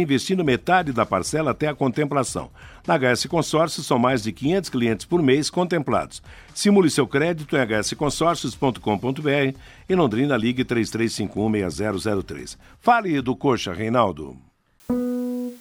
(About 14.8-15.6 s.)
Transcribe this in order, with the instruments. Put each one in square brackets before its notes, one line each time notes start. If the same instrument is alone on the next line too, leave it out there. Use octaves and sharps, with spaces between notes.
[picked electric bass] B3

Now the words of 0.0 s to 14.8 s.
investindo metade da parcela até a contemplação. Na HS Consórcios, são mais de 500 clientes por mês contemplados. Simule seu crédito em hsconsórcios.com.br e Londrina Ligue 33516003. Fale do Coxa, Reinaldo.